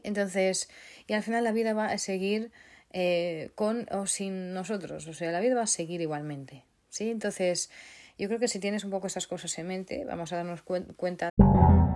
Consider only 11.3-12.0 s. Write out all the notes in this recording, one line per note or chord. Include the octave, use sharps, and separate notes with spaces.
F#1 G3
F#3
E2 C3
G3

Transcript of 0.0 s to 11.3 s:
Entonces, y al final la vida va a seguir eh, con o sin nosotros. O sea, la vida va a seguir igualmente, ¿sí? Entonces, yo creo que si tienes un poco estas cosas en mente, vamos a darnos cuenta